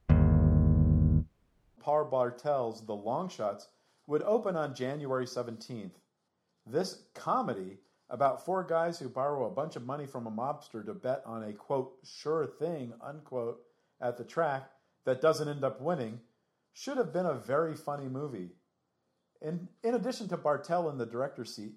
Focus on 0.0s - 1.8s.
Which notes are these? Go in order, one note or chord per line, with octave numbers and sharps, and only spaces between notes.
G1 D#2